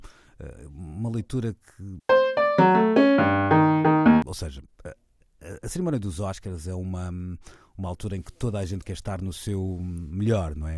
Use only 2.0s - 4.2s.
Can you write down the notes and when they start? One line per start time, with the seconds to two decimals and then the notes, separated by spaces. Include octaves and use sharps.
2.09 C5
2.37 D5
2.58 F#3
2.74 A3
2.96 C#4
3.18 G2
3.51 D#3
3.84 D#3
4.06 D#2